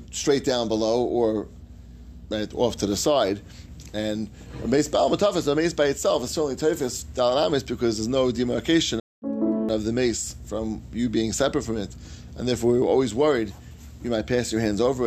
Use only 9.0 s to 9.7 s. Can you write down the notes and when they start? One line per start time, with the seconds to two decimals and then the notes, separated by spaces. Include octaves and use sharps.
9.23 A3 C#4
9.41 E4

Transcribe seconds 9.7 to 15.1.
of the mace from you being separate from it, and therefore we were always worried you might pass your hands over